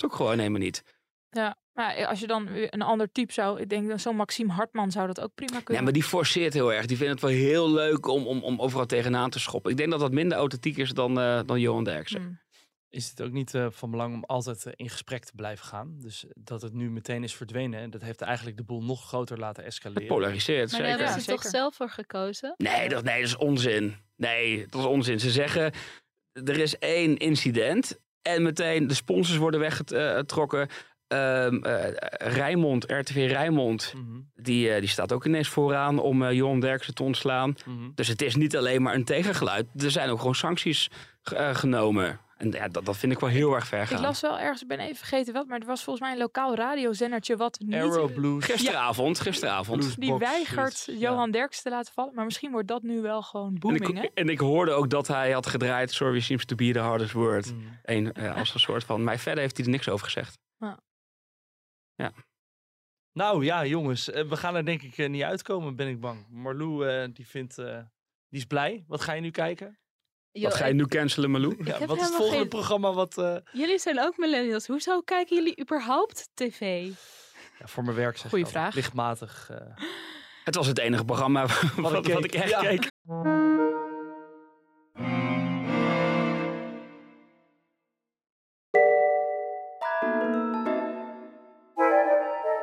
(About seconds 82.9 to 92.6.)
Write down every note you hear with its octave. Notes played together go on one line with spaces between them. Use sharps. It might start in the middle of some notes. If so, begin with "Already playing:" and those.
E3
D#4
A#4
B2 F3 C4
E3 A#3 D4 E4 C5
G#4 A#4 D5 F#5 B6
E5 A#5 B5 D6 F#6 G#6
A#3 B3 D#4 F#4 A4
A#3 B4
E6
A5
C4 D#4 F#4 D#5 E5
E4 A#4 C5 G#5
D5 G5
D#4 D5
A#5
A4 D#5